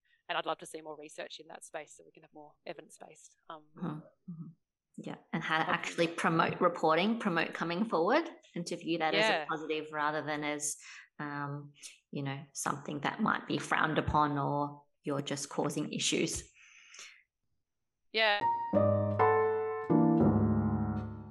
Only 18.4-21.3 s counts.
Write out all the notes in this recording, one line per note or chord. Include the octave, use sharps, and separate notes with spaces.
A#5
G#2 D5 D#5
A4 F#5 B5 C6
E3 A#3 D4
D2 G#2